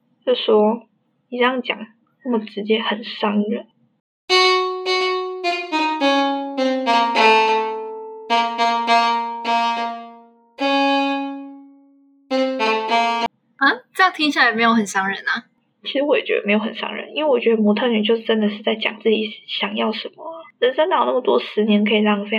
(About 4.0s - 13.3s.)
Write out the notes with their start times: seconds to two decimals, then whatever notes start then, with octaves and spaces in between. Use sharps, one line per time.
4.29 F#4
4.86 F#4
5.43 F4
5.72 D#4
6.01 C#4
6.57 C4
6.86 A#3
7.15 A3
8.29 A#3
8.58 A#3
8.87 A#3
9.44 A#3
10.59 C#4
12.30 C4
12.59 A3
12.88 A#3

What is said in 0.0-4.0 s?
就说：“你这样讲那么直接，很伤人